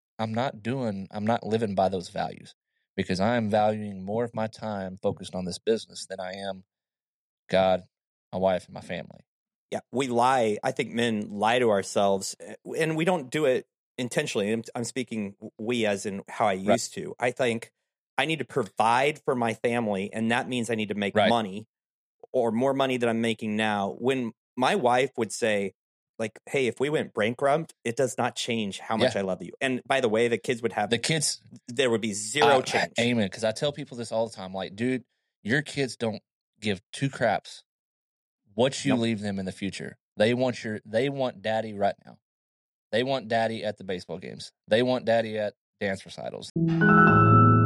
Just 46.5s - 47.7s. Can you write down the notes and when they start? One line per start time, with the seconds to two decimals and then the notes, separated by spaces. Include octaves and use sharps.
46.56 E3
46.81 G#3 F#6
46.89 E6
46.97 F#6
47.07 A2 E6
47.32 B3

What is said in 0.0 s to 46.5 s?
I'm not doing I'm not living by those values because I am valuing more of my time focused on this business than I am God, my wife, and my family. Yeah, we lie. I think men lie to ourselves, eh, and we don't do it intentionally. I'm, I'm speaking we as in how I used to. I think I need to provide for my family, and that means I need to make Right. money or more money than I'm making now. When my wife would say, like, hey, if we went bankrupt, it does not change how much I love you. And by the way, the kids would have The kids there would be zero I- change. Amen. Because I tell people this all the time. Like, dude, your kids don't give two craps what you Nope. leave them in the future. They want your they want daddy right now. They want daddy at the baseball games. They want daddy at dance recitals.